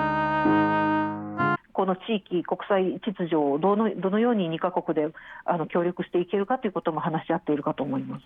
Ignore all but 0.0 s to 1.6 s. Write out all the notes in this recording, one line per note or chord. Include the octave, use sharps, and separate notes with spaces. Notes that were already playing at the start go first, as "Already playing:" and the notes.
Already playing: D2 D3 G#3 D4 D#4
G#2 D#3 G#3
D3 G#3 F4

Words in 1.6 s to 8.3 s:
この地域、国際秩序をどのどのように2か国で あの協力していけるかということも話し合っているかと思います。